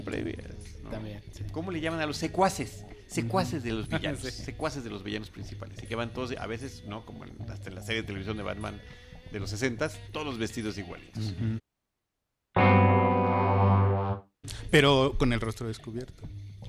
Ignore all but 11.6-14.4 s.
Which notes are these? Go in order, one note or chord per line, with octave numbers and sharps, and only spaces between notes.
G2 F#3 B3 C4